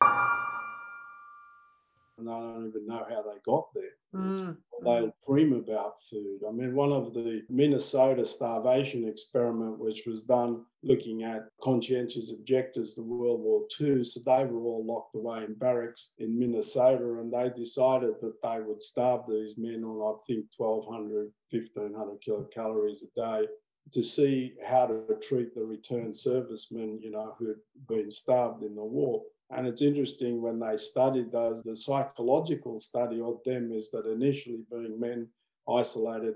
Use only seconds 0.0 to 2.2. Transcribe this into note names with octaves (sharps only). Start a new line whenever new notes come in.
D6 F6